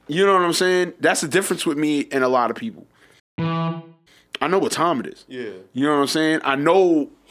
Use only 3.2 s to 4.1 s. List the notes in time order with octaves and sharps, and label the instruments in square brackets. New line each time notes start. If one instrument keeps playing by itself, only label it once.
[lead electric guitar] E3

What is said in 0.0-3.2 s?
You know what I'm saying? That's the difference with me and a lot of people.